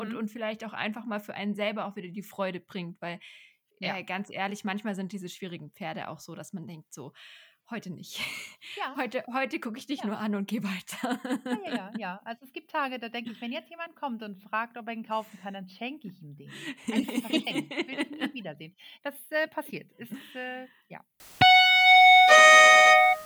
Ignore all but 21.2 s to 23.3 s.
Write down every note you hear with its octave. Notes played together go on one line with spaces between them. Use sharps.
F#5
D#5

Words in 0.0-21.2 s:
Und, und vielleicht auch einfach mal für einen selber auch wieder die Freude bringt, weil ja. Äh, ganz ehrlich, manchmal sind diese schwierigen Pferde auch so, dass man denkt so, heute nicht. Ja. Heute, heute gucke ich dich ja. nur an und gehe weiter. Ja, ja, ja. Also es gibt Tage, da denke ich, wenn jetzt jemand kommt und fragt, ob er ihn kaufen kann, dann schenke ich ihm den. Einfach schenken. Ich will ihn nie wiedersehen. Das äh, passiert. Ist, äh, ja,